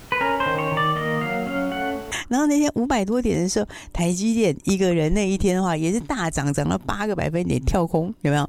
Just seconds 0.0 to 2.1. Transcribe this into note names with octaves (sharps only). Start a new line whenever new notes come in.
B4
C#4 A#4
C5
D#3
C#5
D#3
D5
A#3 D#5
F#3 F5
C#4 F5
A3 F#5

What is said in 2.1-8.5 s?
然后那天五百多点的时候，台积电一个人那一天的话也是大涨，涨了八个百分点，跳空有没有？